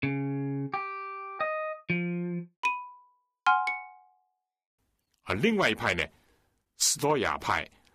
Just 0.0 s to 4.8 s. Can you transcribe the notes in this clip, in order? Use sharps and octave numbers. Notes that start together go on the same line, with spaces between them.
C#3
G4
D#5
F3
B5 D#7
F#5 G#5 C6 F6
C#7